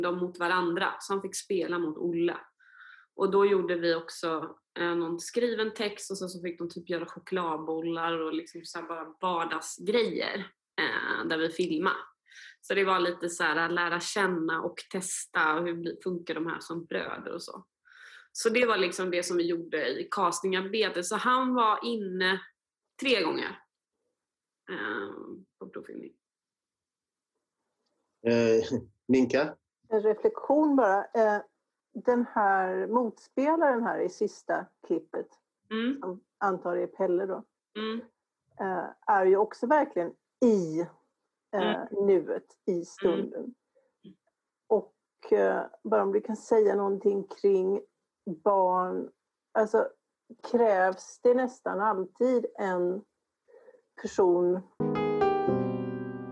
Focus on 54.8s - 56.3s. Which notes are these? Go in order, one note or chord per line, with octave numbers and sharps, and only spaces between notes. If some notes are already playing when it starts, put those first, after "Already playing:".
Already playing: D#3 G#3 B3
G#4
G4
B2 G3 C4